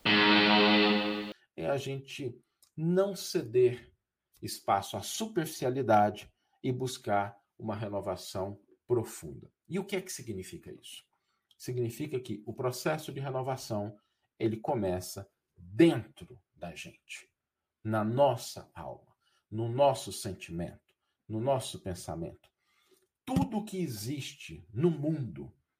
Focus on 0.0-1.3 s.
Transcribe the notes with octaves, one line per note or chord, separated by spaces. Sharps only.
G#2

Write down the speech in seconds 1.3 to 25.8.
é a gente não ceder espaço à superficialidade e buscar uma renovação profunda. E o que é que significa isso? Significa que o processo de renovação ele começa dentro da gente, na nossa alma, no nosso sentimento, no nosso pensamento. Tudo que existe no mundo,